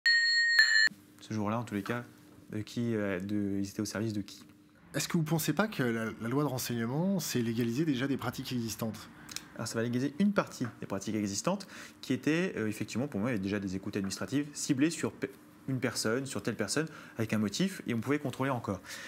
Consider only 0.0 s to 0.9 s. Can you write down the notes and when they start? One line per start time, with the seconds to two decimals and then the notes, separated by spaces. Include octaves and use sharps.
0.06 A#6
0.59 A6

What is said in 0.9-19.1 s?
ce jour-là, en tous les cas, de qui, euh, de, ils étaient au service de qui. Est-ce que vous ne pensez pas que la, la loi de renseignement, c'est légaliser déjà des pratiques existantes? Alors ça va légaliser une partie des pratiques existantes qui étaient euh, effectivement pour moi déjà des écoutes administratives ciblées sur une personne, sur telle personne, avec un motif, et on pouvait contrôler encore.